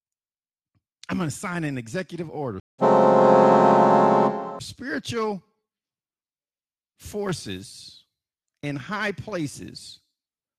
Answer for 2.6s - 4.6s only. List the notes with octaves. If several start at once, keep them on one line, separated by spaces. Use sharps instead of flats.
C#3 F3 F#3 G#3 A3 C4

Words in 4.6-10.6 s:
Spiritual forces in high places